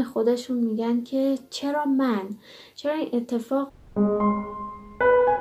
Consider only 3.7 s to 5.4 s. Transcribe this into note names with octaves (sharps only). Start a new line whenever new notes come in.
G#3
C6
B4
G#5